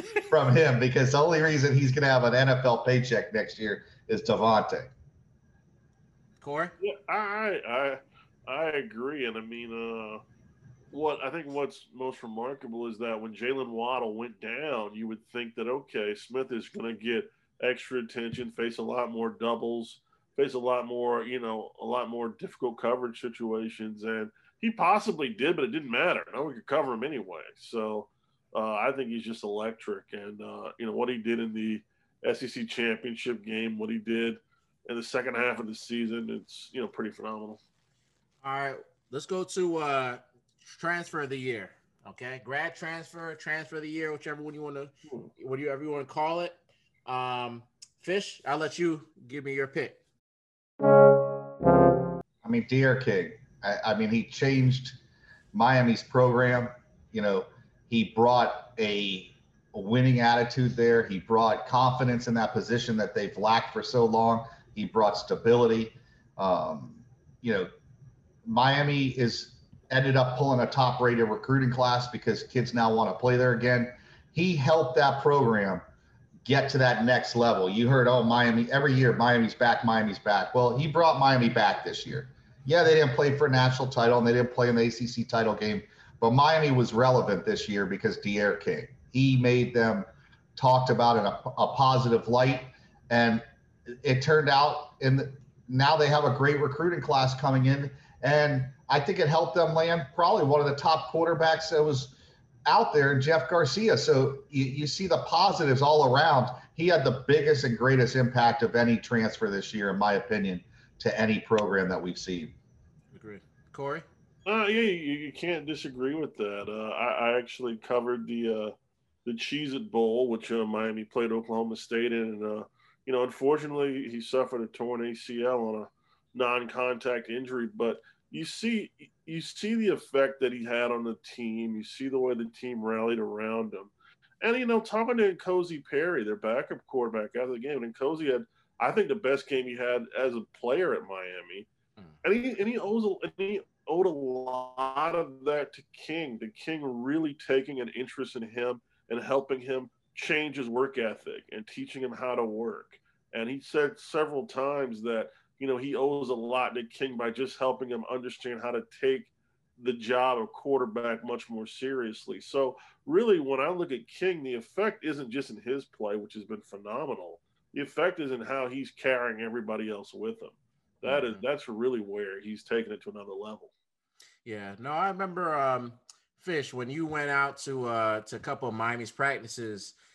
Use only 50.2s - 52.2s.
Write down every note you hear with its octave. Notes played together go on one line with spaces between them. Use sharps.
C#3 G#3 C#4
C#2 C3 F3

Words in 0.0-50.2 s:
from him because the only reason he's going to have an NFL paycheck next year is DeVonta. Core? Yeah, I I I agree, and I mean, uh, what I think what's most remarkable is that when Jaylen Waddle went down, you would think that okay, Smith is going to get extra attention, face a lot more doubles, face a lot more, you know, a lot more difficult coverage situations, and he possibly did, but it didn't matter. No one could cover him anyway. So uh, I think he's just electric, and uh, you know what he did in the SEC championship game, what he did in the second half of the season, it's you know pretty phenomenal. All right, let's go to uh, transfer of the year. Okay, grad transfer, transfer of the year, whichever one you want to, whatever you want to call it. Um, Fish, I'll let you give me your pick.